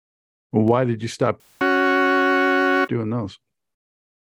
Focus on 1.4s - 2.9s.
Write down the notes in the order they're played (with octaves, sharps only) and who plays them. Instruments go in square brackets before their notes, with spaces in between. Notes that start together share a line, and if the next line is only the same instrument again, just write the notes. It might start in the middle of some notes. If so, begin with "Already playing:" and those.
[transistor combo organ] C#4 F#4